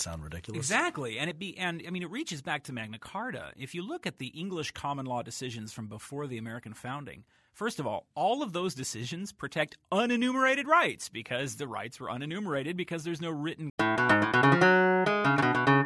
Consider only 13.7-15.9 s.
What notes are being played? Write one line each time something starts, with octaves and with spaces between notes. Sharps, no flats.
A2
B2
G#2
A2
B2
C#3
F3
F#3
G#3
C#3
C#3
B2
B2
C#3